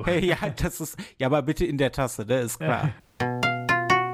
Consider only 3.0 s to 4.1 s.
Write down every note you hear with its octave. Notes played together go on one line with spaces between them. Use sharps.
B2
F5
F4
F#4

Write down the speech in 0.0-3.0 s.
Ja, das ist, ja, aber bitte in der Tasse, ne, ist klar.